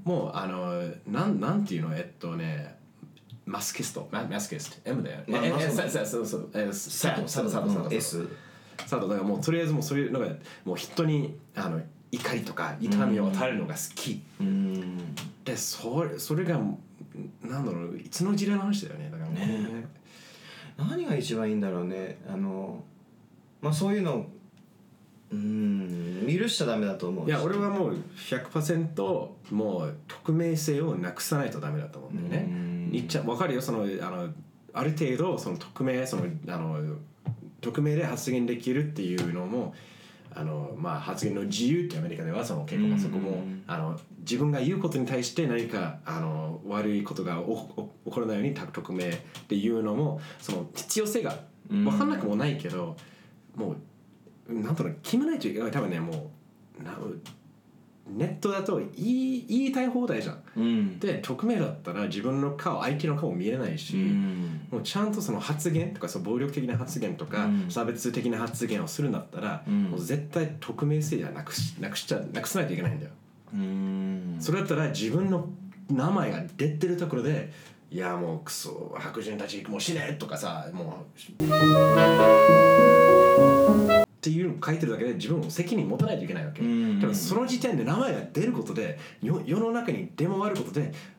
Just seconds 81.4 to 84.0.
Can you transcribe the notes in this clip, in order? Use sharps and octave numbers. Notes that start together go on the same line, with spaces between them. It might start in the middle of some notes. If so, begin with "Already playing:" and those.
Already playing: D#3 F#3
D#5
D#3
C#5
A3
E4 B4
E4 G#4 C#5
E3
B3
F#4
C#3
G#3
E5